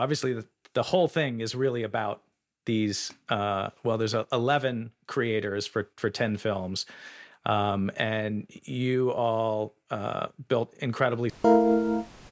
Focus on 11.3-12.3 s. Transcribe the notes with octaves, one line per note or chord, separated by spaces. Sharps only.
A3 E4 A#4 F5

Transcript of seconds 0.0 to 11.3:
obviously the, the whole thing is really about these. Uh, well, there's a, eleven creators for for ten films, um, and you all uh, built incredibly